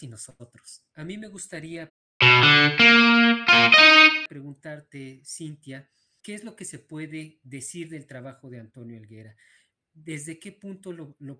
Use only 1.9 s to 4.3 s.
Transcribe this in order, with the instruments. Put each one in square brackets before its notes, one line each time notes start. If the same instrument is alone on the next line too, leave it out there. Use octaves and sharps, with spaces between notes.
[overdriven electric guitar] B2
D3
A#3
A#3 F4
D#4 D#5